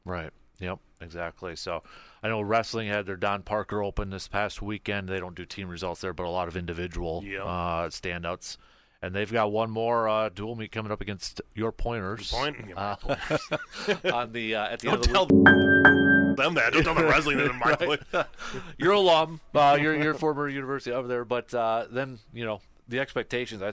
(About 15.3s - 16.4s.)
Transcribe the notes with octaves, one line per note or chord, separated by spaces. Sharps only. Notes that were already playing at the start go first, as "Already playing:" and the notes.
Already playing: G#1 F#2 C#3 F#3 A3
G6
G6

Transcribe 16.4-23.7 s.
them that. Don't tell the wrestling that in my point. You're alum. Uh, you're you're former university over there, but uh, then you know the expectations I